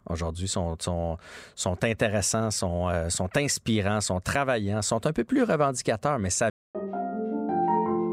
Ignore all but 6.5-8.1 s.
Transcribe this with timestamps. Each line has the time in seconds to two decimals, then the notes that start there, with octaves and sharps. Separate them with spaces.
6.75 G3 D#5
6.93 C4 F5
7.12 A3
7.31 D4
7.49 F3 G5
7.68 A3 A#5
7.86 F3 C6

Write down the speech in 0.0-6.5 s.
aujourd'hui, sont, sont, sont intéressants, sont, euh, sont inspirants, sont travaillants, sont un peu plus revendicateurs, mais ça